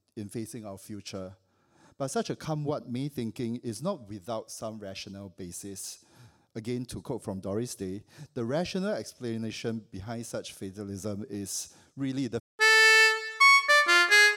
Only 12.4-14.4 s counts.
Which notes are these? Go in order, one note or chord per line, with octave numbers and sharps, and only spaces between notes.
A4
C#6
D5
F4
G#4